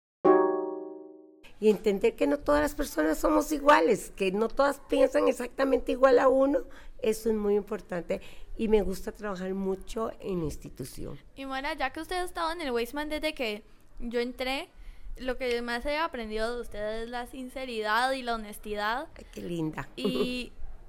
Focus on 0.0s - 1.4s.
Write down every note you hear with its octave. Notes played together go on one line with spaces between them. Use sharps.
D#4 F#4 G4 C#5